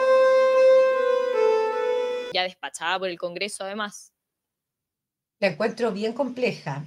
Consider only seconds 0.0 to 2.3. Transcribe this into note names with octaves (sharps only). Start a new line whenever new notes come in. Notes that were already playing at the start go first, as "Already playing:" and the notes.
Already playing: C5
C5
B4
A4
B4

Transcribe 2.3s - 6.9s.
ya despachada por el Congreso además? La encuentro bien compleja.